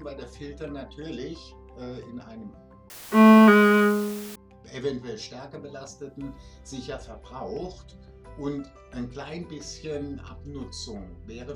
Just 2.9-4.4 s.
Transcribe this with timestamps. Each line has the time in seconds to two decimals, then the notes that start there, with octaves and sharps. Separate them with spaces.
3.13 A3
3.48 G#3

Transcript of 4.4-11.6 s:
eventuell stärker belasteten sicher verbraucht und ein klein bisschen Abnutzung wäre